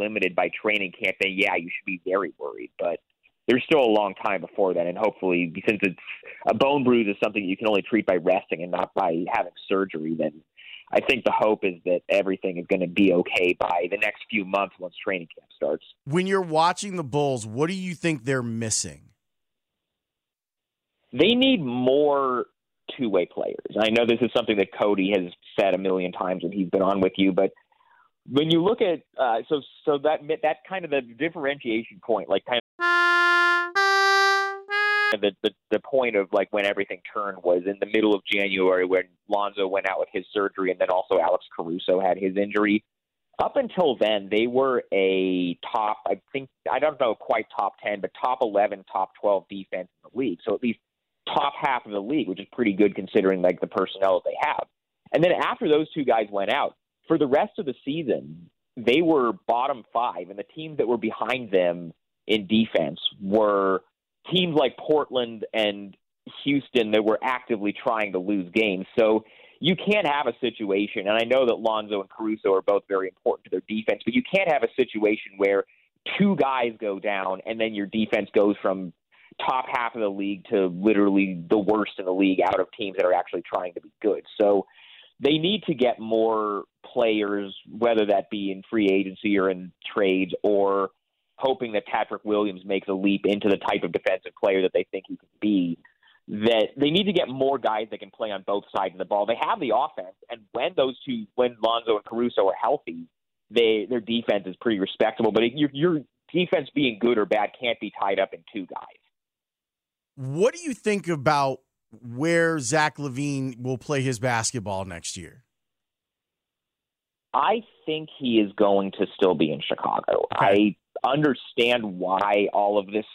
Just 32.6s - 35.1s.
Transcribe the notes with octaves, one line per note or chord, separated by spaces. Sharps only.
F4
G4
G#4